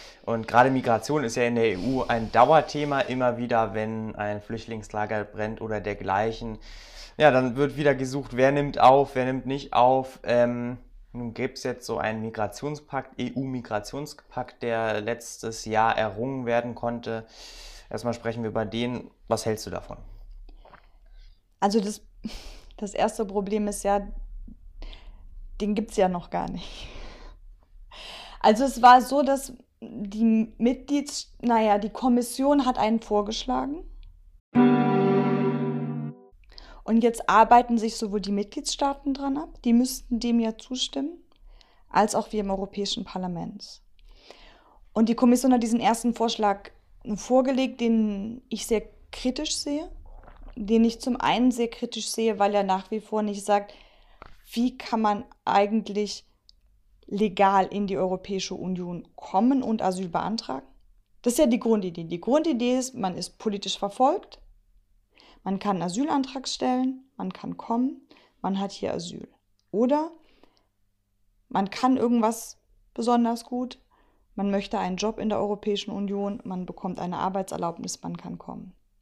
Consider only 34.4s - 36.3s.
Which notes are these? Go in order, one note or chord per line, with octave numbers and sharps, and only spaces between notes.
D3 G3 A#3 B3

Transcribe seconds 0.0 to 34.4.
Und gerade Migration ist ja in der EU ein Dauerthema, immer wieder, wenn ein Flüchtlingslager brennt oder dergleichen ja, dann wird wieder gesucht, wer nimmt auf, wer nimmt nicht auf. Ähm, nun gibt es jetzt so einen Migrationspakt, EU-Migrationspakt, der letztes Jahr errungen werden konnte. Erstmal sprechen wir über den. Was hältst du davon? Also das, das erste Problem ist ja, den gibt es ja noch gar nicht. Also es war so, dass die Mitglieds, naja, die Kommission hat einen vorgeschlagen